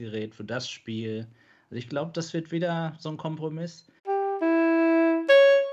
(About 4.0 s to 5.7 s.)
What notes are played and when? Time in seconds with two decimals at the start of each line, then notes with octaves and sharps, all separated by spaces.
4.08 G4
4.42 E4
5.30 C#5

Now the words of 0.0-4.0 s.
Gerät für das Spiel. Also ich glaube, das wird wieder so ein Kompromiss,